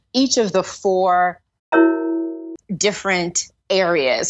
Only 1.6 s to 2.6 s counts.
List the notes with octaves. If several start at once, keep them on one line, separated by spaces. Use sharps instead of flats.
E4 F#4 A#4 C#5 E5 A#5